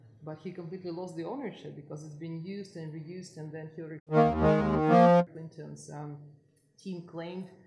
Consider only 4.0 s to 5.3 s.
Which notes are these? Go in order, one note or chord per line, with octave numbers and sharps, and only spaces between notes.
D#3
A#3
D#2
D#3 G#3
D#2
D#3
F3 A#3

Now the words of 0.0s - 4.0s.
but he completely lost the ownership because it's been used and reused and then hillary